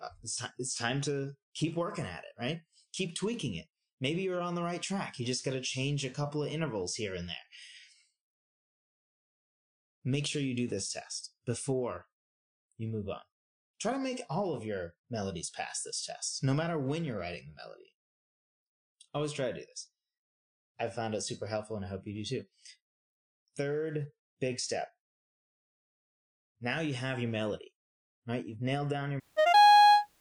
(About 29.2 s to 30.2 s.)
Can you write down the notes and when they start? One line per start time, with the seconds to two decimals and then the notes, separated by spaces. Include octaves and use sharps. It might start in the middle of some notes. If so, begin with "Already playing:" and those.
29.38 D#5
29.46 F5
29.54 G#5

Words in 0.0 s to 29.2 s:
Uh, it's, t- it's time to keep working at it, right? Keep tweaking it. Maybe you're on the right track. You just got to change a couple of intervals here and there. Make sure you do this test before you move on. Try to make all of your melodies pass this test, no matter when you're writing the melody. Always try to do this. I've found it super helpful and I hope you do too. Third big step. Now you have your melody, right? You've nailed down your